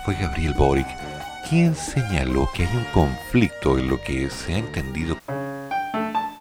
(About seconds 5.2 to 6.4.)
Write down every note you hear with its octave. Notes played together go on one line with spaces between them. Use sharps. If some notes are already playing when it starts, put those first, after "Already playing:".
C#3
G5
A3
A5